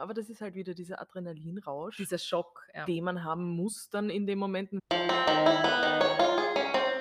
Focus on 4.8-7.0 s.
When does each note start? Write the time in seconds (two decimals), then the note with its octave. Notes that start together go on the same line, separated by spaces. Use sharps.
4.91 F3
5.09 C4
5.27 D#3
5.46 E4
5.64 B3
5.83 D#3
6.01 C#5
6.19 F4
6.38 G#4
6.56 C#4
6.74 C4